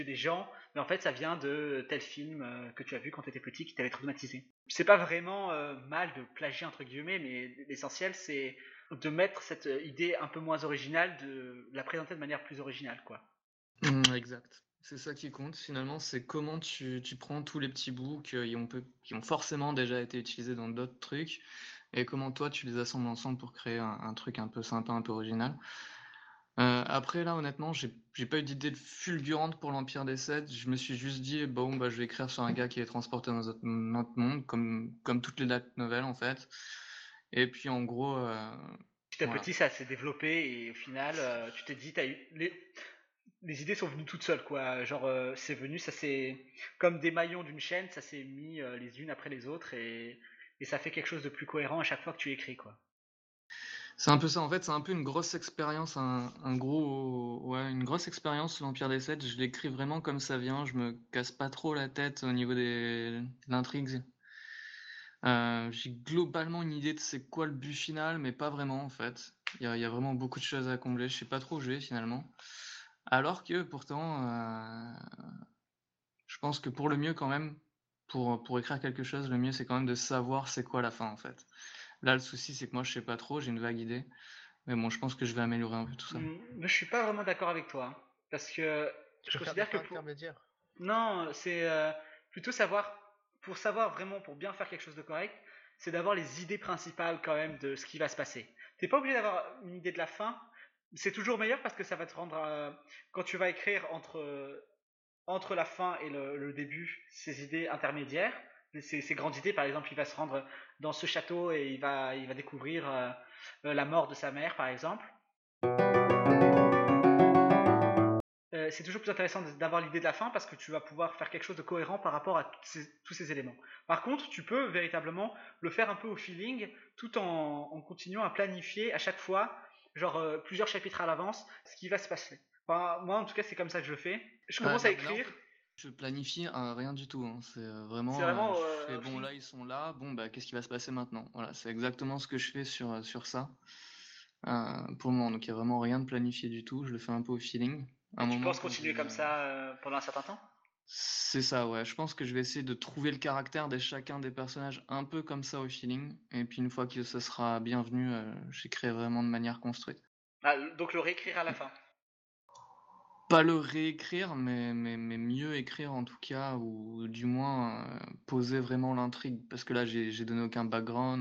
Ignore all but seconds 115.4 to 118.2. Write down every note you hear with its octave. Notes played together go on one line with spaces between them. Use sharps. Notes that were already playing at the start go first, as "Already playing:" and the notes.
B2
G3 B4
B2 D5
B2 C#5
C#3 A4
F#3 B4
G3 B4 C#5
G3 D5
C#3 C#5
C#3 F#4
F#3 E4
F#3 F#4
G3 E4
A2 F#4
G3
A2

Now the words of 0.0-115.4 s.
yeux des gens, mais en fait, ça vient de tel film que tu as vu quand tu étais petit qui t'avait traumatisé. C'est pas vraiment mal de plagier entre guillemets, mais l'essentiel c'est de mettre cette idée un peu moins originale, de la présenter de manière plus originale, quoi. Mm, exact. C'est ça qui compte finalement, c'est comment tu, tu prends tous les petits bouts qui ont, peu- qui ont forcément déjà été utilisés dans d'autres trucs et comment toi tu les assembles ensemble pour créer un, un truc un peu sympa, un peu original. Euh, après là honnêtement, j'ai j'ai pas eu d'idée fulgurante pour l'Empire des Sept, je me suis juste dit bon bah je vais écrire sur un gars qui est transporté dans notre, notre monde comme, comme toutes les dates nouvelles en fait. Et puis en gros, euh, Petit à Voilà. petit, ça s'est développé et au final, euh, tu t'es dit, t'as eu les, les idées sont venues toutes seules, quoi. Genre, euh, c'est venu, ça s'est comme des maillons d'une chaîne, ça s'est mis euh, les unes après les autres et, et ça fait quelque chose de plus cohérent à chaque fois que tu écris, quoi. C'est un peu ça, en fait, c'est un peu une grosse expérience, un, gros, ouais, une grosse expérience l'Empire des Sept. Je l'écris vraiment comme ça vient, je me casse pas trop la tête au niveau des, de l'intrigue. Euh, j'ai globalement une idée de c'est quoi le but final, mais pas vraiment en fait. Il y y a vraiment beaucoup de choses à combler, je sais pas trop où je vais finalement. Alors que pourtant, euh, je pense que pour le mieux quand même, pour, pour écrire quelque chose, le mieux c'est quand même de savoir c'est quoi la fin en fait. Là, le souci, c'est que moi, je sais pas trop, j'ai une vague idée. Mais bon, je pense que je vais améliorer un peu tout ça. Mm, Mais je suis pas vraiment d'accord avec toi, hein, parce que je considère que pour. Non, c'est euh, plutôt savoir, pour savoir vraiment, pour bien faire quelque chose de correct, c'est d'avoir les idées principales quand même de ce qui va se passer. T'es pas obligé d'avoir une idée de la fin. C'est toujours meilleur parce que ça va te rendre, euh, quand tu vas écrire entre entre la fin et le, le début, ces idées intermédiaires, ces, grandes idées, par exemple, il va se rendre dans ce château et il va il va découvrir euh, euh, la mort de sa mère, par exemple.